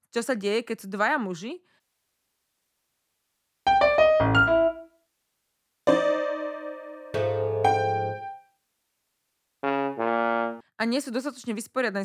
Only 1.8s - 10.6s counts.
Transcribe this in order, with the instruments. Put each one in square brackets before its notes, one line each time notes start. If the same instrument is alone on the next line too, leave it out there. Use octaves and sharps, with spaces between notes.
[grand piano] G5
D5
D#5
A1
F6
E4
[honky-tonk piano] D#4 C5 D5
[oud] G#2 F3 A3
[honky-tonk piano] G5
[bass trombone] C#3
A#2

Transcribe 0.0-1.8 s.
čo sa deje, keď sú dvaja muži